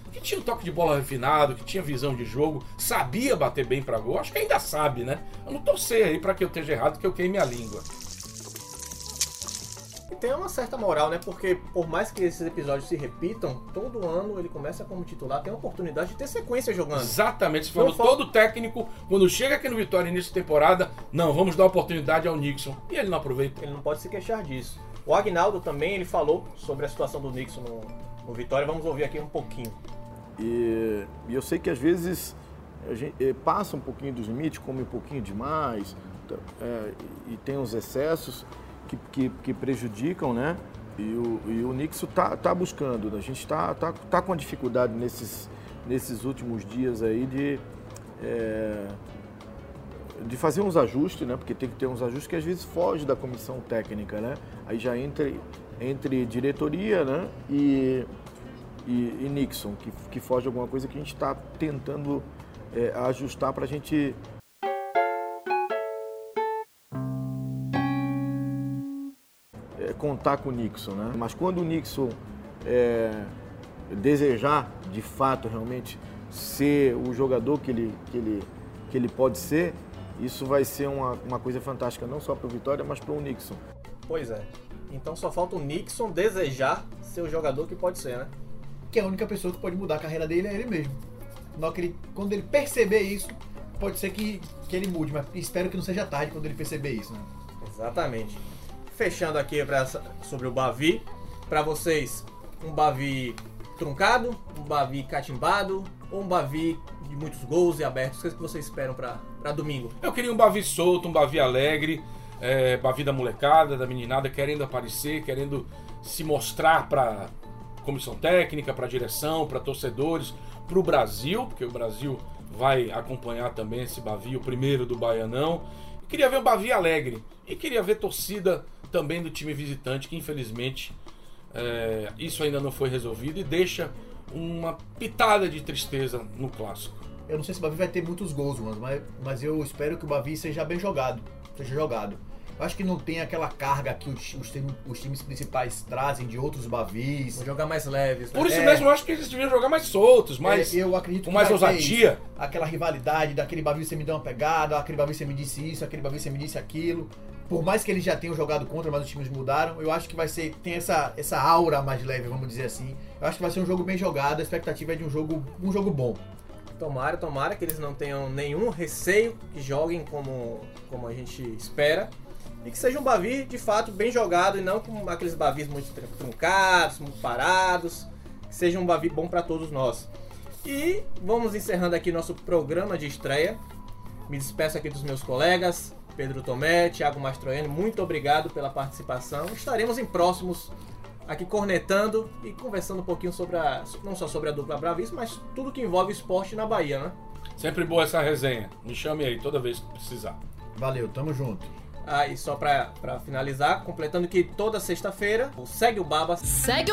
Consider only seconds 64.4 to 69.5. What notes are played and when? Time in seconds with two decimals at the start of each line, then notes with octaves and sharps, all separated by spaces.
64.63 G4 C#5
64.95 F4 A4 C#5 F5
65.46 F#4 G#5
65.70 A4 C#5 E5
66.36 A4
66.92 C2 C3
67.73 C#4 G5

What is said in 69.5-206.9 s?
é, contar com o Nixon, né? Mas quando o Nixon é, desejar, de fato, realmente ser o jogador que ele, que ele, que ele pode ser, isso vai ser uma, uma coisa fantástica, não só para o Vitória, mas para o Nixon. Pois é. Então só falta o Nixon desejar ser o jogador que pode ser, né? Que a única pessoa que pode mudar a carreira dele é ele mesmo. Ele- quando ele perceber isso, pode ser que, que ele mude, mas espero que não seja tarde quando ele perceber isso, né? Exatamente. Fechando aqui pra sobre o Bavi. Pra vocês, um Bavi truncado, um Bavi catimbado ou um Bavi de muitos gols e abertos? O que que vocês esperam pra domingo? Eu queria um Bavi solto, um Bavi alegre, é, Bavi da molecada, da meninada, querendo aparecer, querendo se mostrar para comissão técnica, para direção, para torcedores, para o Brasil, porque o Brasil vai acompanhar também esse Bavi, o primeiro do Baianão. Queria ver o Bavi alegre e queria ver torcida também do time visitante, que infelizmente é, isso ainda não foi resolvido e deixa uma pitada de tristeza no clássico. Eu não sei se o Bavi vai ter muitos gols, mano, mas, mas eu espero que o Bavi seja bem jogado. Seja jogado. Eu acho que não tem aquela carga que os, os, time- os times principais trazem de outros Bavis. Vou jogar mais leves, né? Por isso É. mesmo eu acho que eles deviam jogar mais soltos, mais, É, eu acredito com que mais ousadia. Aquela rivalidade, daquele Bavi você me deu uma pegada, aquele Bavi você me disse isso, aquele Bavi você me disse aquilo. Por mais que eles já tenham jogado contra, mas os times mudaram, eu acho que vai ser. Tem essa, essa aura mais leve, vamos dizer assim. Eu acho que vai ser um jogo bem jogado, a expectativa é de um jogo, um jogo bom. Tomara, tomara que eles não tenham nenhum receio, que joguem como, como a gente espera. E que seja um Bavi de fato bem jogado e não com aqueles Bavis muito tr- truncados, muito parados. Que seja um Bavi bom para todos nós. E vamos encerrando aqui nosso programa de estreia. Me despeço aqui dos meus colegas, Pedro Tomé, Thiago Mastroianni. Muito obrigado pela participação. Estaremos em próximos aqui cornetando e conversando um pouquinho sobre a, não só sobre a dupla Bravis, mas tudo que envolve esporte na Bahia, né? Sempre boa essa resenha. Me chame aí toda vez que precisar. Valeu, tamo junto. Ah, e só pra, pra finalizar, completando que toda sexta-feira o Segue o Baba Segue